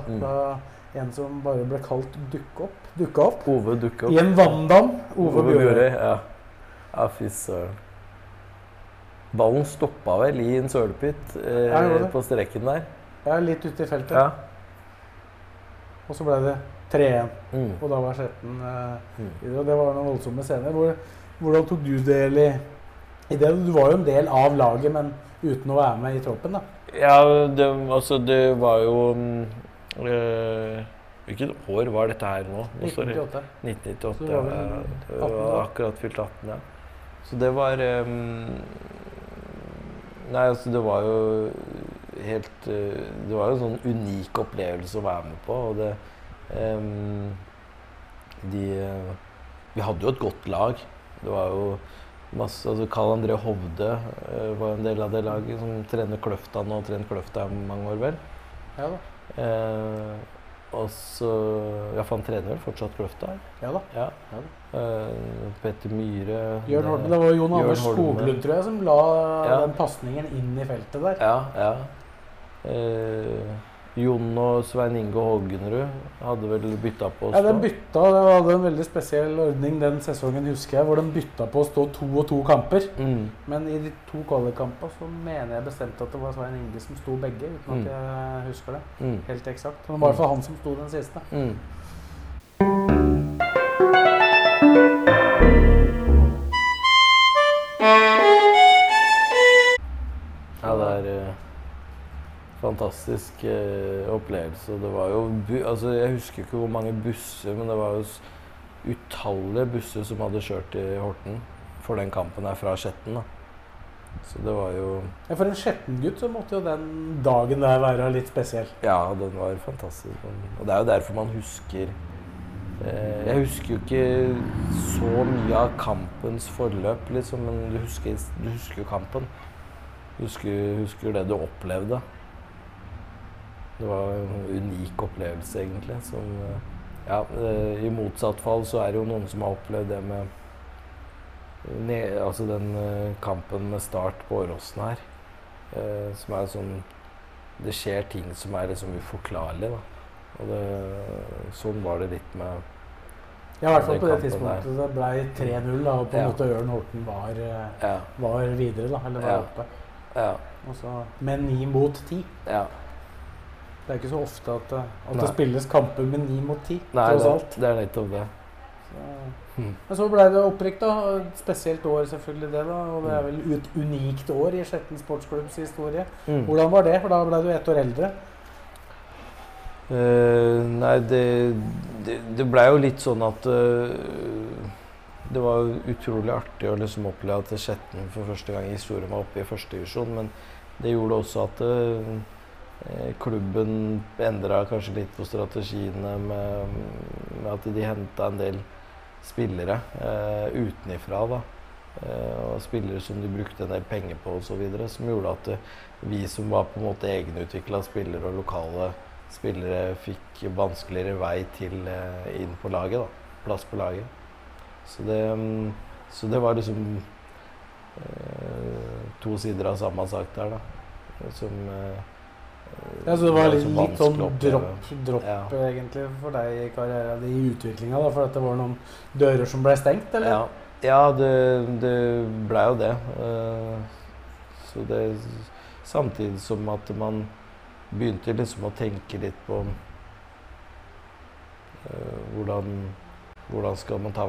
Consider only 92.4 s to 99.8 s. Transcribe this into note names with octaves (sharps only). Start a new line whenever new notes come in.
G3
D2
F5
C5
F#4
F#5
E5
A5
A5
E5
D4
B4
A1 C5 A6
D1 E3 A#3 B6
C#2
B5
C6
D5
A3
G#4
F#5
A5
B4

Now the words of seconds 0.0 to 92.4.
mm. da en som bare ble kalt Dukke opp, dukka opp, Ove dukka opp. i en vanndam. Ove, Ove Bjørøy. Ja. ja, fy søren. Ballen stoppa vel i en sølepytt eh, på streken der. Ja, litt ute i feltet. Ja. Og så ble det 3-1. Mm. Og da var Skjetten eh, mm. Og det var noen voldsomme scener. Hvor, hvordan tok du del i, i, det? Du var jo en del av laget, men uten å være med i troppen, da? Ja, det, altså det var jo øh, Hvilket år var dette her nå? 1998. 1998 ja, det var akkurat fylt 18, ja. Så det var um, Nei, altså det var jo helt eh, Det var jo en sånn unik opplevelse å være med på. Og det De Vi hadde jo et godt lag. Det var jo masse altså Karl André Hovde uh, var en del av det laget, som trener Kløfta nå. har Trent Kløfta i mange år, vel. Ja da. Uh, og så Ja, for han trener vel fortsatt Kløfta? Ja da. Ja. ja da. Uh, Petter Myhre Jørn Holmen. Det var Jon Anders Skoglund, tror jeg, som la ja. den pasningen inn i feltet der. Ja, ja. Uh, Jon og Svein Inge Hågenrud hadde vel bytta på å Ja, den de bytta, Det hadde en veldig spesiell ordning den sesongen, husker jeg, hvor de bytta på å stå to og to kamper. Mm. Men i de to kvalikkampene så mener jeg bestemt at det var Svein Inge som sto begge, uten Mm. at jeg husker det Mm. helt eksakt. Men det var i hvert fall han som sto den siste. Mm.